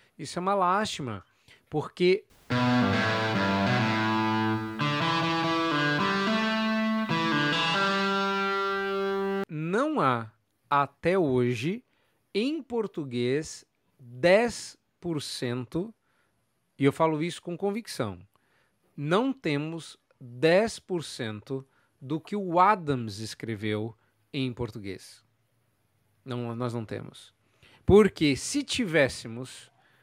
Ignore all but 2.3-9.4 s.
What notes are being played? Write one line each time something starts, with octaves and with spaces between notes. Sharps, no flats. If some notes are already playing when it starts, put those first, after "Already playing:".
B2
G2
A2
G2
B2
A2
D3
E3
E3
E3
D3
G3
A3
E3
D3
E3
G3